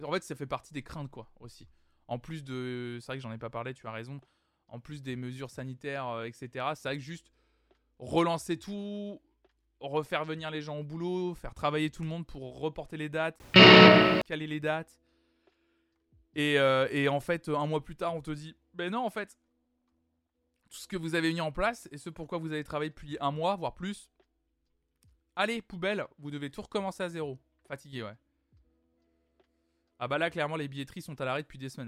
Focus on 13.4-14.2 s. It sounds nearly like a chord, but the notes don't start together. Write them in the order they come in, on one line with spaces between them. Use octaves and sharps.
F#3 A3 D#4